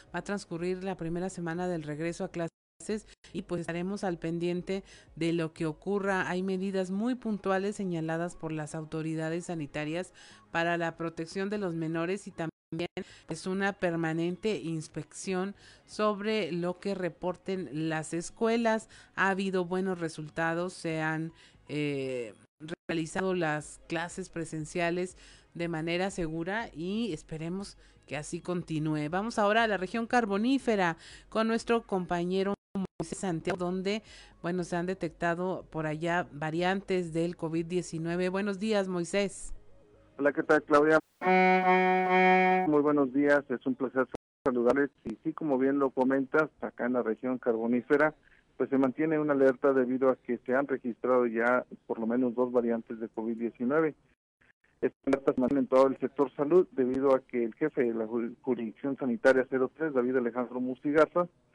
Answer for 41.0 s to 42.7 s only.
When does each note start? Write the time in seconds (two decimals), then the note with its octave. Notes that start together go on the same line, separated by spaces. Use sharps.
41.23 F#3
41.65 F#3
42.08 F#3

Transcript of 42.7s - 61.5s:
Muy buenos días. Es un placer saludarles. Y sí, como bien lo comentas, acá en la región carbonífera, pues se mantiene una alerta debido a que se han registrado ya por lo menos dos variantes de COVID-19. Esta alerta se mantiene en todo el sector salud debido a que el jefe de la jurisdicción sanitaria 03, David Alejandro Mustigaza,